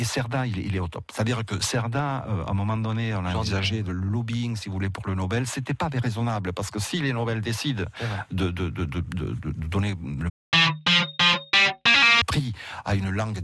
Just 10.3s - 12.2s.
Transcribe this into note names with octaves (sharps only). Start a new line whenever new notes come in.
E3
F3
F3
G3
A#3
C#4
A#3